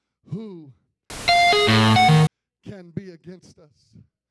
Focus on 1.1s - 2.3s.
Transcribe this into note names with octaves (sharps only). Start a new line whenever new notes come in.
F5
G#4
A2
F#5
D#3